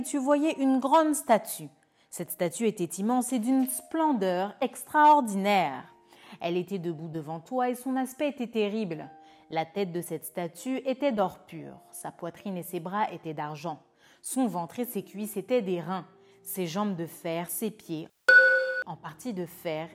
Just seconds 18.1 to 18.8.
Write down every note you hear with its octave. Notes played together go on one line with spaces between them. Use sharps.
C5 F#6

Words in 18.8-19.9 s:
en partie de fer